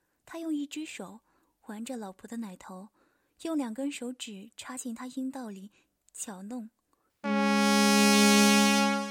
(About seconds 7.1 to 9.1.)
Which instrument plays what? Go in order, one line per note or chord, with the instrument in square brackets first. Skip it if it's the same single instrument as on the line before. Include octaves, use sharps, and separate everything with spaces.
[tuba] G#3 [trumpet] C#4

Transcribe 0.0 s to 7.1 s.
他用一只手环着老婆的奶头，用两根手指插进她阴道里搅弄，